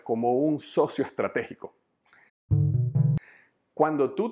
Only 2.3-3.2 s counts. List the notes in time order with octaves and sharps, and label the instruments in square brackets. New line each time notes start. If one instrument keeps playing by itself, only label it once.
[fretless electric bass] G#2 D3
B2
B2 D3 E3